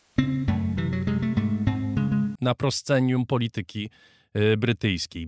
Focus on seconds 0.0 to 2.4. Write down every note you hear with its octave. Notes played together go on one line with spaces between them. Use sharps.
C#3 C4
F#2 A3
C3 E3
F#3
C3 G#3
A3
G#2 A3
G#2 C4
C#3 G#3
G#3